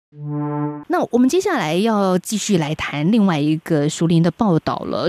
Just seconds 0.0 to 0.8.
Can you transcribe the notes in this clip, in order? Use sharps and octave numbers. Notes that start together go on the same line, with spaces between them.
D3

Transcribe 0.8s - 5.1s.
那我们接下来要继续来谈另外一个竹林的报道了。